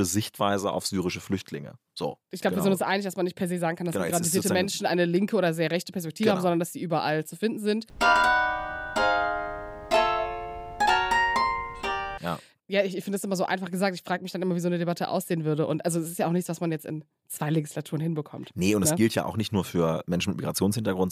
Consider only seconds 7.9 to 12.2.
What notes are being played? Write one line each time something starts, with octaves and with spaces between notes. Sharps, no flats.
D#4 G4 B4 D5 F5
F5
F#5
D#4 G#4 C5 F5
F4 A4 C#5 E5
G#5
F#4 A#4 C#5 A5
A#5
C6
G4 A#4 D5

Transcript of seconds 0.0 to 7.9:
Sichtweise auf syrische Flüchtlinge. So, Ich glaube, wir genau. sind uns einig, dass man nicht per se sagen kann, dass Genau, migrantisierte Menschen eine linke oder sehr rechte Perspektive Genau. haben, sondern dass sie überall zu finden sind.